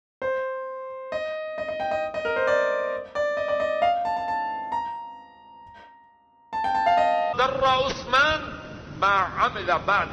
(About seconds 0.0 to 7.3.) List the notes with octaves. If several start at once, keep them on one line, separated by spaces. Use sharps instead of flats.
C5
D#5
D#5
D#5
G5
D#5
D#5
A#4
C5
D5
D5
D#5
D5
D#5
F5
A5
A5
A5
A#5
A5
G5
A5
F5
D#5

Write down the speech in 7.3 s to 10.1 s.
در عثمان، ما عمل بعد